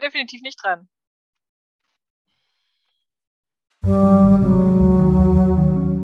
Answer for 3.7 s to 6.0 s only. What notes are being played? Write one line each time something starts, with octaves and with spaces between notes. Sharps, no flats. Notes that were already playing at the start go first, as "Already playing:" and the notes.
G2 G3
F#3
G#1
C3 F#3
G#3
D2
D#3
D#2
D#2
D#3
C#4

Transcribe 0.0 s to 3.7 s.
definitiv nicht dran.